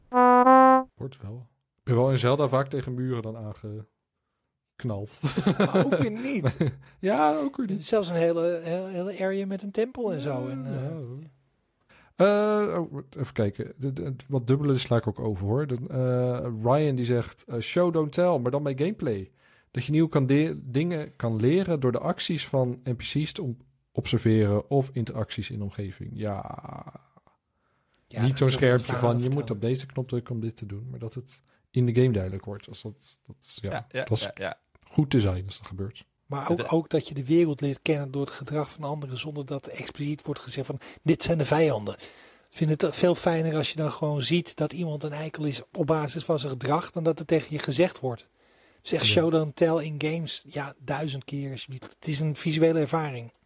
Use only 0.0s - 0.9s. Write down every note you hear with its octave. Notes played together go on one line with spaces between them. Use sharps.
B3
C4